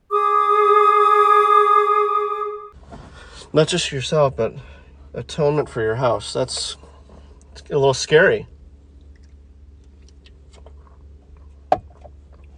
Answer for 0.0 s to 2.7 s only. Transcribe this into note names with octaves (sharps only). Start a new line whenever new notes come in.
G#4 D6 D#6